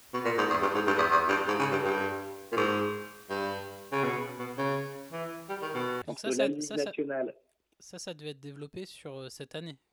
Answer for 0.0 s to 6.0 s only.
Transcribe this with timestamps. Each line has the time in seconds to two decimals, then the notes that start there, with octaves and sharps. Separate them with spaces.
0.14 B2
0.25 A#2
0.38 G#2
0.50 E2
0.62 G2
0.74 G#2
0.87 G2
0.98 E2
1.11 E2
1.28 G2
1.48 G#2
1.59 C#3
1.72 G2
1.84 G2
2.52 A#2
2.57 G#2
3.30 G2
3.92 C#3
4.04 B2
4.39 B2
4.58 C#3
5.12 E3
5.49 G3
5.62 D#3
5.74 B2